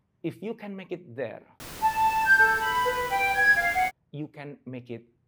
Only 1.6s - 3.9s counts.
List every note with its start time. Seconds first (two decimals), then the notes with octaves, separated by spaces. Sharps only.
1.81 A5
2.25 G6
2.39 A4
2.60 B5
2.85 B4
3.10 G5
3.35 G#6
3.56 F5
3.75 F#5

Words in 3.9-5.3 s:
you can make it